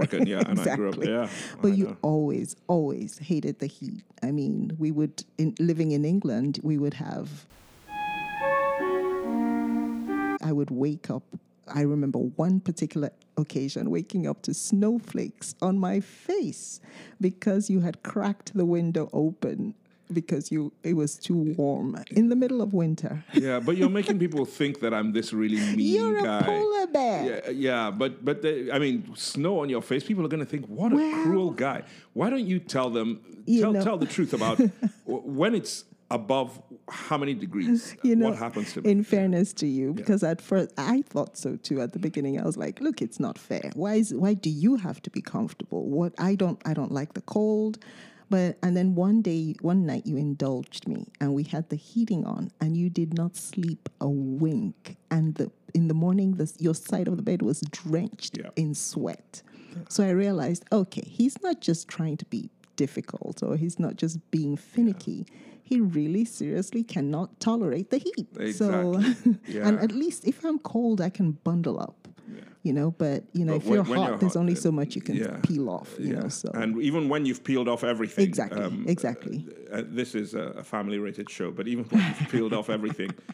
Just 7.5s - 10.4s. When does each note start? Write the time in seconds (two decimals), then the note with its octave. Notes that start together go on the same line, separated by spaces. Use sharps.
7.90 G#5
8.39 C#5 A5
8.77 C#4 F#4
9.23 A#3 D4
10.06 D4 G4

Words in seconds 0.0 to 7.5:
African, yeah, and I grew up there. But I you know. always, always hated the heat. I mean, we would in, living in England, we would have.